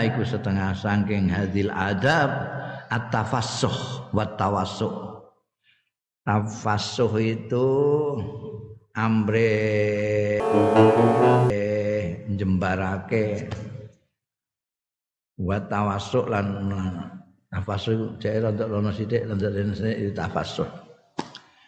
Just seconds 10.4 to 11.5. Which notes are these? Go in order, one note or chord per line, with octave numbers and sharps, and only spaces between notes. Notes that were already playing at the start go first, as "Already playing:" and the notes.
Already playing: F#2 C#3 F#3 A3
G#2
A2
A#2
B2